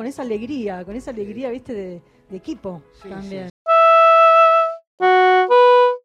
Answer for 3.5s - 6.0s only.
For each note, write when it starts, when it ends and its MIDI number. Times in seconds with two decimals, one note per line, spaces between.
3.69 4.73 76
5.01 5.43 66
5.50 5.91 71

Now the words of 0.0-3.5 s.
Con esa alegría, con esa alegría, viste, de, de equipo Sí, también.